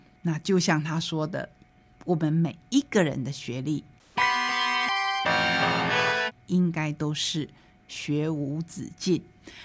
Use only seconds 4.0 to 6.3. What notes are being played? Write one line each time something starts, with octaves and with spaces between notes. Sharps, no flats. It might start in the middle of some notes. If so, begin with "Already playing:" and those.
B3 G4 B4 B5 C6 B6
B3
G5
A1 F2 F#5 G5 F6
E1 A1
A3 B4 F#5 G#6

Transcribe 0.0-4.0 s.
那就像他说的，我们每一个人的学历